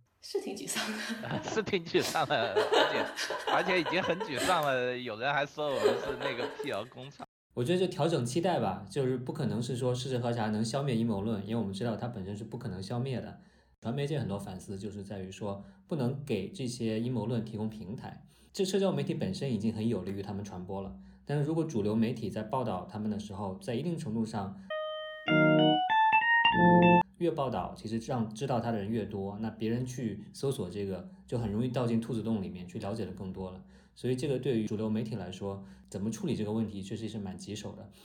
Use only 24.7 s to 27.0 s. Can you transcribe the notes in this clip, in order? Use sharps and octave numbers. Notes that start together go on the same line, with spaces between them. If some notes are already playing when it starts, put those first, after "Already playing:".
Already playing: D#5
D#3 F#3 A#3 D#4 F5
F#5
A5
A5
A#5
A#5
B1 A2 F3 A5
A5